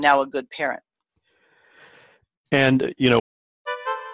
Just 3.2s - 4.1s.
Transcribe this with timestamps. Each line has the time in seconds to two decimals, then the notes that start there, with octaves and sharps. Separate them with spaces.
3.67 B4 D5
3.86 A4 C5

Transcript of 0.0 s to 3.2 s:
now a good parent. And you know,